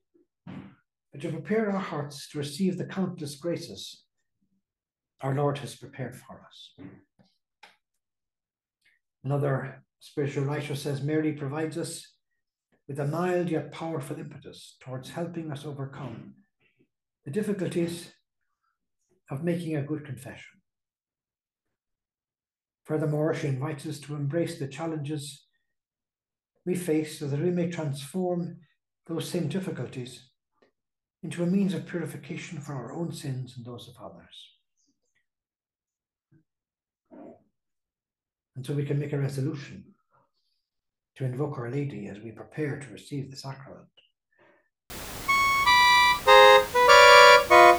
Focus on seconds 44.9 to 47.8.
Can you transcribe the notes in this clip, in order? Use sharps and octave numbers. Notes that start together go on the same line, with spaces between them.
C#6
B5 D6
G#4 C5 A#5
B4
B4 C#5 D5 D6 F6
F4 B4 D#5 C#6